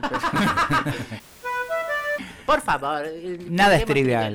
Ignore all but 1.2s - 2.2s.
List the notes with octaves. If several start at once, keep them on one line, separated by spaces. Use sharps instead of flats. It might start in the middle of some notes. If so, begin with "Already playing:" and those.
B4
E5
D5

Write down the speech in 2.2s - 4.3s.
Por favor. Nada es trivial.